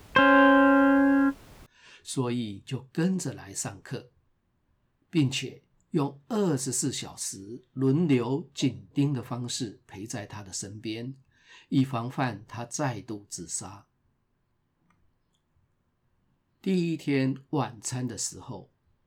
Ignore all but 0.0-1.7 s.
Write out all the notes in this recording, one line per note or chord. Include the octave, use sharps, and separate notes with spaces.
C#4 C5